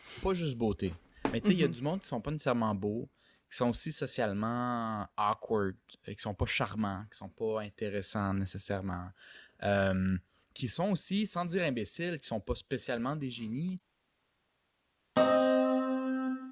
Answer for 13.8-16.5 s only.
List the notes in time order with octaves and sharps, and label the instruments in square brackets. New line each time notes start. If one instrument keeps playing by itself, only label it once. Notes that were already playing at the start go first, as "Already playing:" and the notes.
[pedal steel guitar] C4 [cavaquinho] D#5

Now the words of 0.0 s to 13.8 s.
pas juste beauté. Mais tu sais, il y a Mhm. du monde qui sont pas nécessairement beaux, qui sont aussi socialement awkward, euh, qui sont pas charmants, qui sont pas intéressants nécessairement, euh, qui sont aussi, sans dire imbéciles, qui sont pas spécialement des génies.